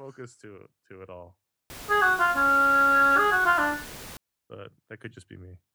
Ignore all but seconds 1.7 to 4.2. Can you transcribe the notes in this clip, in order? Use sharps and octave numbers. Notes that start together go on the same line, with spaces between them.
G#4
F#4
F4
C#4
G#4
F#4
F4
D4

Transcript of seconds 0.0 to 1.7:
focus to it, to it all,